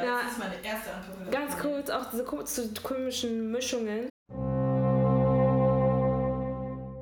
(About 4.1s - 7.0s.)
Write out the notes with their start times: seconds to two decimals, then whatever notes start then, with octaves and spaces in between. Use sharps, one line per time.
4.32 C2 C4